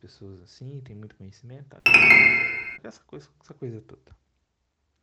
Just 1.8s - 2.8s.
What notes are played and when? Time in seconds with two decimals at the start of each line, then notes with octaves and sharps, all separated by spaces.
1.86 E7
1.94 D#7
2.02 C#7
2.10 C7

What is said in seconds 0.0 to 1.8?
pessoas assim, tem muito conhecimento,